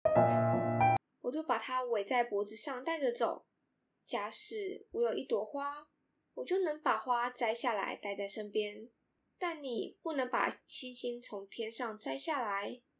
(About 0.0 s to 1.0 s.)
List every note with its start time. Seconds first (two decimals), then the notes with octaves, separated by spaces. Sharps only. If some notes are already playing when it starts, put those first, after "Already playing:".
0.05 D#5
0.15 A#2 E5
0.53 A#2
0.80 G5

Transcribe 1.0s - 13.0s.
我就把它围在脖子上带着走。假使我有一朵花，我就能把花摘下来带在身边。但你不能把星星从天上摘下来，